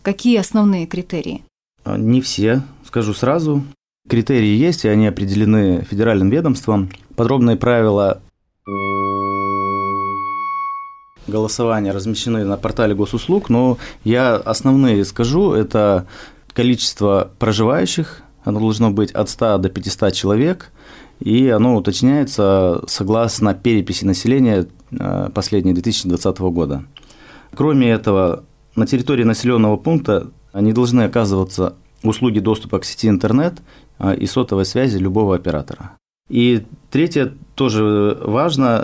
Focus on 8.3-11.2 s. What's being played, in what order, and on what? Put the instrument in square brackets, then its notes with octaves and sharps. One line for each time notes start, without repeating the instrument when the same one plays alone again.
[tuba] G2 [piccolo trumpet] C#6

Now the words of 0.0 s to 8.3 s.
Какие основные критерии? А, не все, скажу сразу. Критерии есть, и они определены федеральным ведомством. Подробные правила